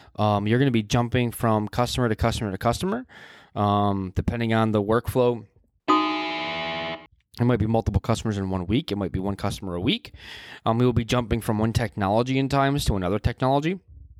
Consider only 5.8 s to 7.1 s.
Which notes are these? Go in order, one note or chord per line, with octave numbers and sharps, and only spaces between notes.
D#4 E4 F#4 G#4 D#6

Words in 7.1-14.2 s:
It might be multiple customers in one week. It might be one customer a week. Um, we will be jumping from one technology in times to another technology.